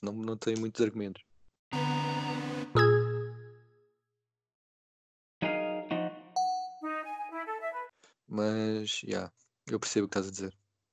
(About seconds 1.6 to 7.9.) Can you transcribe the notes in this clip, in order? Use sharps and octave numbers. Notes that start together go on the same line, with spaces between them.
D3 B3 C4 D4 B4 A#5
A#2 G#4 E6 G#6
F#3 D#4 G#4 A#4 D#5 F5
F3 D#4 F#4
F#5
D#4
G#5
G#5
E4
A4
E5
B4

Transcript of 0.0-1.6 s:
não, não tenho muitos argumentos.